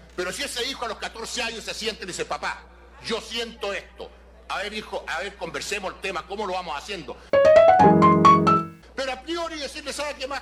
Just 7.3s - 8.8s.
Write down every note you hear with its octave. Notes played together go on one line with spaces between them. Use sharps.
C#5
D#5
E5
F#5
F#2 E3 G#3 G#5
C6
C#6
E6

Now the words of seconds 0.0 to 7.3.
Pero si ese hijo a los 14 años se siente y dice, papá, yo siento esto. A ver, hijo, a ver, conversemos el tema, cómo lo vamos haciendo.